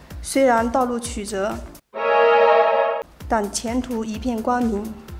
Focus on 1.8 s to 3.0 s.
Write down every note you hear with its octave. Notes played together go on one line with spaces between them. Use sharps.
A#4 C#5 D#5 E5 G#5 A#5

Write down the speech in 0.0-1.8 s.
虽然道路曲折，